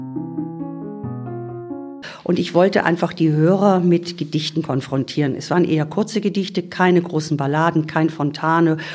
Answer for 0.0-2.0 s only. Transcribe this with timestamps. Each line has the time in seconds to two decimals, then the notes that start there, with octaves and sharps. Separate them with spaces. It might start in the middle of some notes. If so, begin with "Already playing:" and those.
Already playing: C3
0.16 E3
0.37 E3
0.59 C#4
0.81 G#3
1.03 B2
1.26 F4
1.49 F4
1.70 C#4